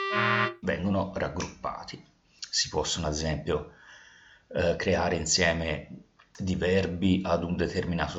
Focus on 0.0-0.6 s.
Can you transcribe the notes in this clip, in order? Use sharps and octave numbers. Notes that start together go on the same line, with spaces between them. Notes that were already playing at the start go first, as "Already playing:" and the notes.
Already playing: G4
A#2 G#3